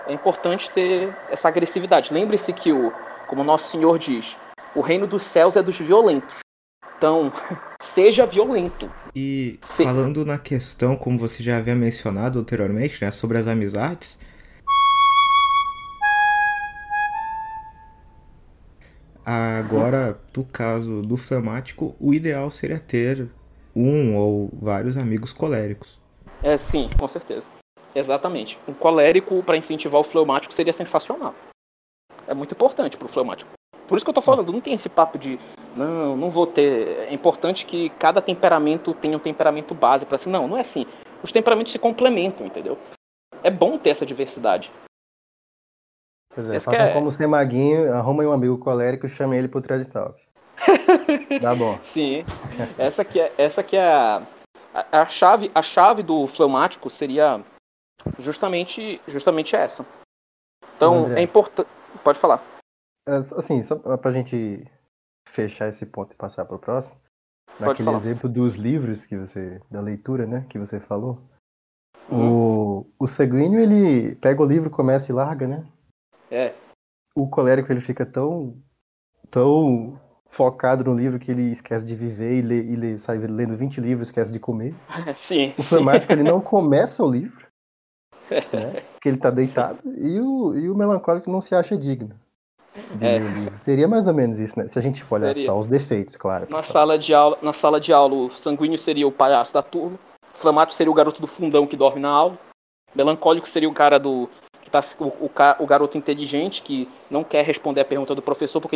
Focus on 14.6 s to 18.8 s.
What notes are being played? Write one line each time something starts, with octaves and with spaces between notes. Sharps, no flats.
C#6
G#5
G#5
A5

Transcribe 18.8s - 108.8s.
agora, no caso do flamático, o ideal seria ter um ou vários amigos coléricos. É, sim, com certeza. Exatamente. Um colérico para incentivar o fleumático seria sensacional. É muito importante para o fleumático. Por isso que eu tô falando, não tem esse papo de não, não vou ter. É importante que cada temperamento tenha um temperamento base para assim. Não, não é assim. Os temperamentos se complementam, entendeu? É bom ter essa diversidade. Pois é, façam é... como ser maguinho, arrumem um amigo colérico e chame ele pro Thread Talk. Tá bom. Sim. Essa que é, essa que é a, a, a, chave, a chave do fleumático seria justamente, justamente essa. Então, André, é importante. Pode falar. É, assim, só pra gente fechar esse ponto e passar pro próximo. Naquele exemplo dos livros que você. da leitura, né? Que você falou. Uhum. O, o sanguíneo, ele pega o livro, começa e larga, né? É. O colérico, ele fica tão. tão focado no livro que ele esquece de viver e, lê, e lê, sai lendo 20 livros, esquece de comer. Sim. O flamático, ele não começa o livro, né? Porque ele tá deitado, e o, e o melancólico não se acha digno. De é. Seria mais ou menos isso, né? Se a gente for olhar seria. só os defeitos, claro. Na sala, de aula, na sala de aula, o sanguíneo seria o palhaço da turma, o flamático seria o garoto do fundão que dorme na aula, o melancólico seria o cara do tá, o, o, o, garoto inteligente que não quer responder a pergunta do professor porque